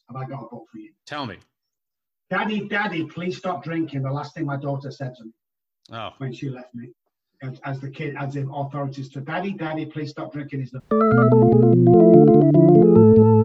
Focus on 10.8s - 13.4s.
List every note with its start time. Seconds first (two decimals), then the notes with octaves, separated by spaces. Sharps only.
10.91 A3 D5
11.01 E5
11.11 B2 F5
11.18 D5
11.22 E5
11.32 A3 A4
11.42 F4
11.52 B2 G#4
11.63 F4
11.73 F3
11.87 F4
11.94 A3
12.00 E4
12.14 D3 F4
12.28 F4
12.34 D3
12.41 E4
12.54 F3 E4
12.69 F4
12.75 A3
12.82 G#4
12.95 A2 A4
13.16 A2